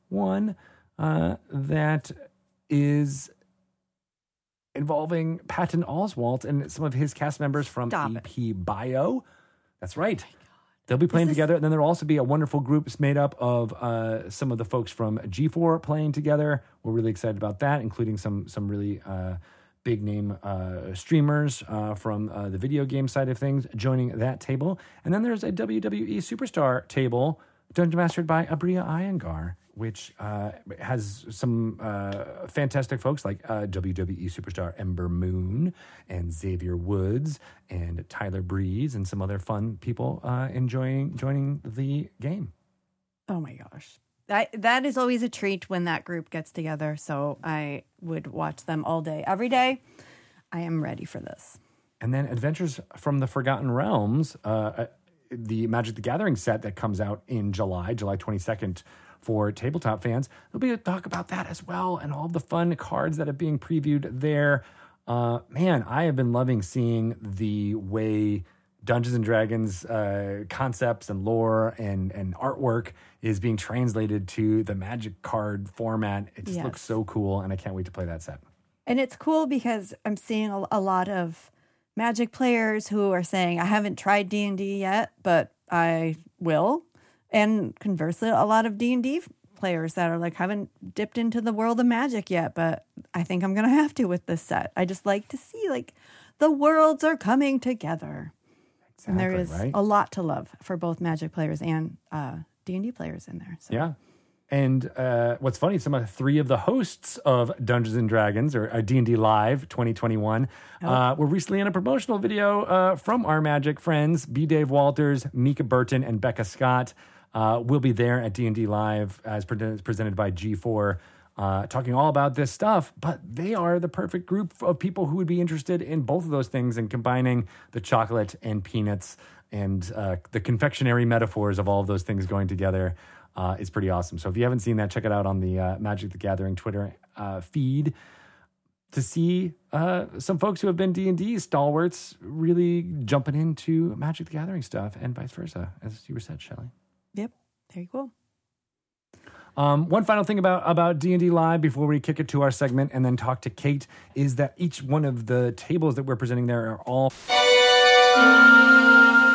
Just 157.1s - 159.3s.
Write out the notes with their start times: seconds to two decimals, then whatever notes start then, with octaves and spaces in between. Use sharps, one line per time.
157.29 B4 D5 F#5
158.14 A#3 C4 F6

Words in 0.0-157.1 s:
one uh, that is involving Patton Oswalt and some of his cast members from Stop A.P. Bio. That's right. They'll be playing This together, and then there'll also be a wonderful group made up of uh, some of the folks from G4 playing together. We're really excited about that, including some some really uh, big name uh, streamers uh, from uh, the video game side of things joining that table. And then there's a WWE superstar table, dungeon mastered by Abria Iyengar, which uh, has some uh, fantastic folks like uh, WWE superstar Ember Moon and Xavier Woods and Tyler Breeze and some other fun people enjoying joining the game. oh my gosh, that that is always a treat when that group gets together. So I would watch them all day, every day. I am ready for this. And then Adventures from the Forgotten Realms, uh, uh, the Magic the Gathering set that comes out in July, July 22nd for tabletop fans. There'll be a talk about that as well and all the fun cards that are being previewed there. Uh, man, I have been loving seeing the way Dungeons and Dragons uh, concepts and lore and, and artwork is being translated to the Magic card format. It just Yes. looks so cool, and I can't wait to play that set. And it's cool because I'm seeing a, a lot of Magic players who are saying, "I haven't tried D and D yet, but I will." And conversely, a lot of D and D players that are like, "Haven't dipped into the world of Magic yet, but I think I'm gonna have to with this set." I just like to see like the worlds are coming together, and there is right? a lot to love for both Magic players and uh, D and D players in there. So. Yeah. And uh, what's funny, some of the three of the hosts of Dungeons and Dragons or uh, D&D Live 2021 uh, were recently in a promotional video uh, from our Magic friends, B. Dave Walters, Mica Burton, and Becca Scott. Uh, will be there at D&D Live as pre- presented by G4, uh, talking all about this stuff. But they are the perfect group of people who would be interested in both of those things and combining the chocolate and peanuts and uh, the confectionery metaphors of all of those things going together uh, is pretty awesome. So if you haven't seen that, check it out on the uh, Magic the Gathering Twitter uh, feed to see uh, some folks who have been D and D stalwarts really jumping into Magic the Gathering stuff, and vice versa, as you were said, Shelly. Yep. Very cool. Um, one final thing about about D and D Live before we kick it to our segment and then talk to Kate is that each one of the tables that we're presenting there are all